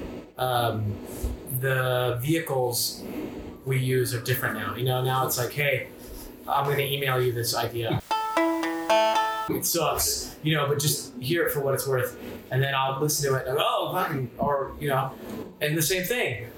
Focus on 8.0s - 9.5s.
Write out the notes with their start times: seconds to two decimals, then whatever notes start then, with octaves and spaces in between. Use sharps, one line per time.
8.11 A4
8.37 E4
8.63 E3
8.90 A3
9.15 A4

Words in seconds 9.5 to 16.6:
It sucks, you know, but just hear it for what it's worth, and then I'll listen to it. And, oh, fucking, or you know, and the same thing.